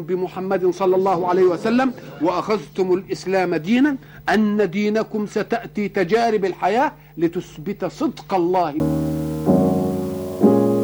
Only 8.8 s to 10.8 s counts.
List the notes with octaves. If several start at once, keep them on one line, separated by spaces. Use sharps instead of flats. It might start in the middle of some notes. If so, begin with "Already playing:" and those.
Already playing: D#2 D#3 A#3 C#4
G#1 F#2 F#3 C#4 F#4
A#2 G#3 C#4 G#4